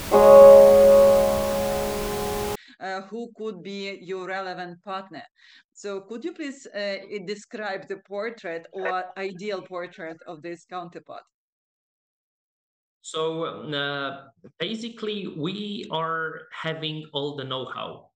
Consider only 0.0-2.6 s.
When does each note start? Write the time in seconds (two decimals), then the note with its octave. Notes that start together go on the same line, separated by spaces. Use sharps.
0.11 F#3 G#3 C#5 D#5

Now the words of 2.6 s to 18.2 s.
uh, who could be your relevant partner. So could you please uh, describe the portrait or ideal portrait of this counterpart? So uh, basically, we are having all the know-how.